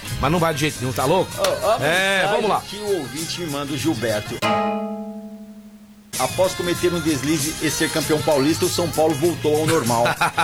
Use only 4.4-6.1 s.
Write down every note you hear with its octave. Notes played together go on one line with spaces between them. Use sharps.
G#3 A3 G#4